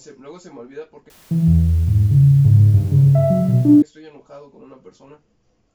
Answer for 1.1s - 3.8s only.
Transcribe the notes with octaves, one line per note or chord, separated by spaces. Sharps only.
E3
E2
G#2
C#3
G#2
G2
C#3
E5
F#3
B2
D4